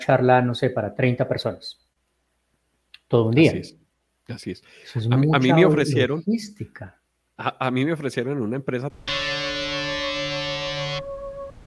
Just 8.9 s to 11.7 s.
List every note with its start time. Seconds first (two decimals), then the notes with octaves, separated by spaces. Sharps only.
9.08 D3 C#5